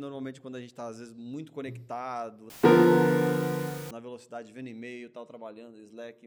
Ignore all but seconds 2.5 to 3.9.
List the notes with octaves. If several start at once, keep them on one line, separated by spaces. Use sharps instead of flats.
D3 F3 B3 A#4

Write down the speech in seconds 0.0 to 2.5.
normalmente quando a gente está às vezes muito conectado,